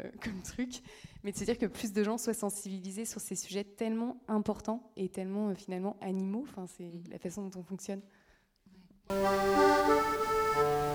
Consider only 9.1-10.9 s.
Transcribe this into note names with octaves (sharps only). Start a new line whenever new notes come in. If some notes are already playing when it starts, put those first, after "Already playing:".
Already playing: G3
G4
D4
A4
A4
D3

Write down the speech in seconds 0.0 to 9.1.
comme truc, mais de se dire que plus de gens soient sensibilisés sur ces sujets tellement importants et tellement finalement animaux. Enfin, c'est la façon dont on fonctionne